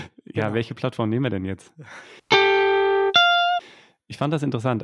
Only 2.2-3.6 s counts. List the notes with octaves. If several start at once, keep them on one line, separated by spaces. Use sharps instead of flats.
G4 A4
F5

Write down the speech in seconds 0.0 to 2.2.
Ja, genau. welche Plattform nehmen wir denn jetzt?